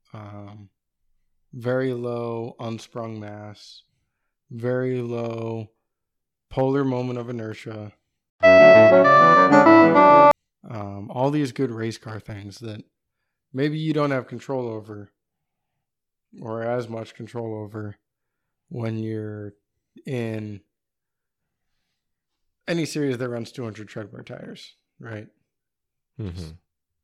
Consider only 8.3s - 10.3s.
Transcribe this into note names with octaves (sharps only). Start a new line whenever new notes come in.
F#2 E5
D3 F#3 A3 C#4
A2
F#3 C#4
C#3 D5
E3 B3
F#2
D3 G#3 C#4 D4
A2 E4
E3 G#3 B3
F#2 D4
C#3 E3